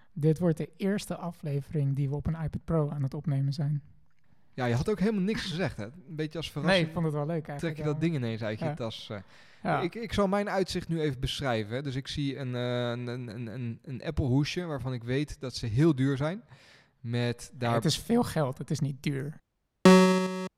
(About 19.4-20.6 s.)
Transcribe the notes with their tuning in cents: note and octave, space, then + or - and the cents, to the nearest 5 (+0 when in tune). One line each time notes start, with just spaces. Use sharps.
F#3 +0 F#4 +25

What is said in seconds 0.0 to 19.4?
Dit wordt de eerste aflevering die we op een iPad Pro aan het opnemen zijn. Ja, je had ook helemaal niks gezegd. Hè? Een beetje als verrassing. Nee, ik vond het wel leuk eigenlijk. Trek je dat ding ineens uit je ja. tas. Uh. Ja. Ik, ik zal mijn uitzicht nu even beschrijven. Dus ik zie een, uh, een, een, een, een Apple hoesje waarvan ik weet dat ze heel duur zijn. Met daar... Ja, het is veel geld, het is niet duur.